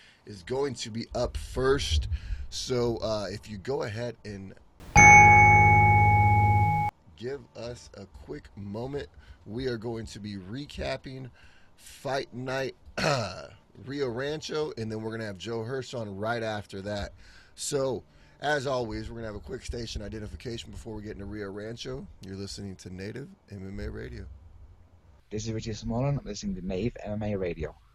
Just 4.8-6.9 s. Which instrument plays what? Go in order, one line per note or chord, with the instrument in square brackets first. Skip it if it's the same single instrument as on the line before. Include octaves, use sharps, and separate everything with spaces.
[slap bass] G#1 F2 [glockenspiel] G#5 C#7